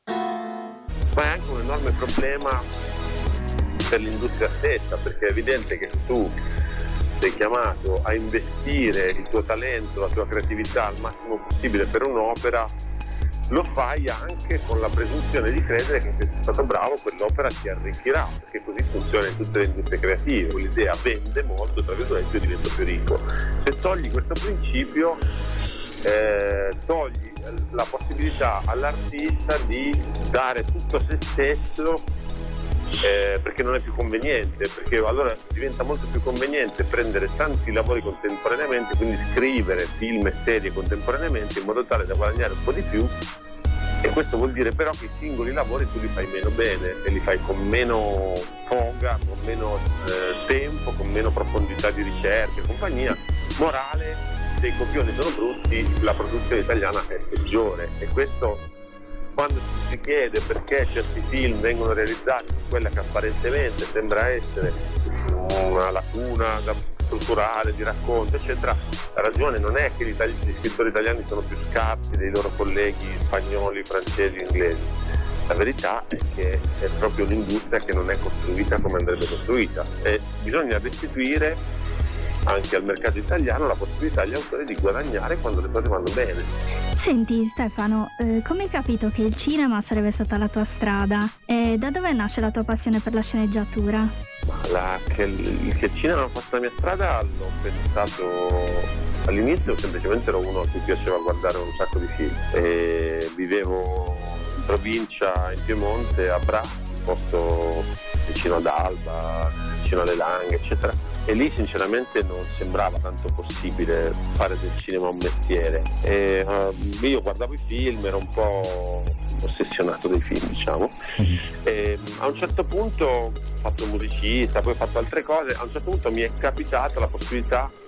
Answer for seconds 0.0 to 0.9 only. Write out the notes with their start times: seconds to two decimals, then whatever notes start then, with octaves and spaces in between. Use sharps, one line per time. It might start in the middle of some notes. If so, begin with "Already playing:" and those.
0.08 A3 B3 F4 F#4